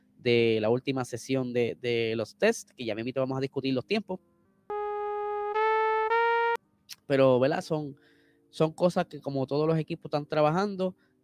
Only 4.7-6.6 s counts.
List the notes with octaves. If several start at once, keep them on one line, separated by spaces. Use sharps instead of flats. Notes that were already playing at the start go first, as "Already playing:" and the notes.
Already playing: G#4
A4
A#4